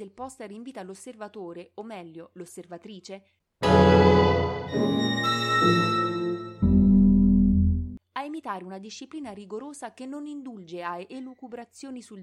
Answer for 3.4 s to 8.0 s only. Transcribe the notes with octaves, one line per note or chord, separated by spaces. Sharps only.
B1 F2 B2 D3 G#4 B4
A#2 G#3 C#4 A#6
E6
A2 F3
E1 G3 B3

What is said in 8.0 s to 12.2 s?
a imitare una disciplina rigorosa che non indulge a elucubrazioni sul